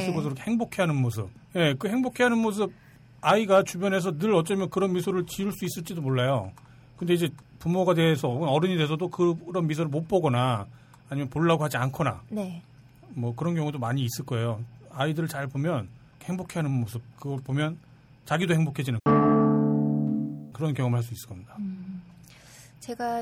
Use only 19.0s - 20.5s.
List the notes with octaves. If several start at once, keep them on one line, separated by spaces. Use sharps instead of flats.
D3 A3 C4